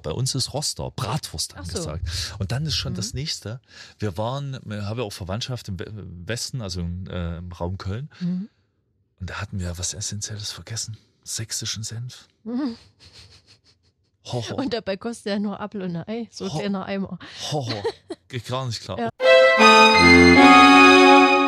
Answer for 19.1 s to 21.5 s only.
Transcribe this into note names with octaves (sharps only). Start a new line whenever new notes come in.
C5 E5
A3 D#6
F2 C7
C#4 F#4 D#6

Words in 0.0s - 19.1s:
Bei uns ist Roster, Bratwurst Ach so. Mhm. angesagt. Und dann ist schon das nächste. Wir waren, wir haben ja auch Verwandtschaft im We- Westen, also im, äh, im Raum Köln. Mhm. Und da hatten wir was Essentielles vergessen. Sächsischen Senf. Horror. Und dabei kostet ja nur Apfel und ein Ei, so ein Ho- kleiner Eimer. Horror. Geht gar nicht klar. Ja.